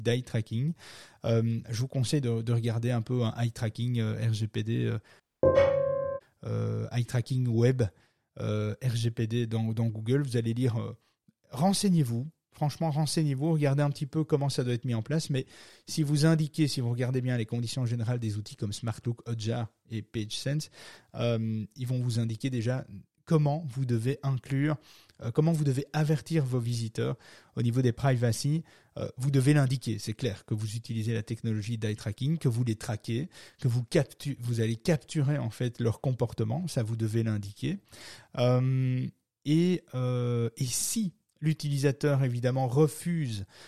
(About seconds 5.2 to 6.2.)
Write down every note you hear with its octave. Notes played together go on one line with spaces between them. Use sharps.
C5
C#5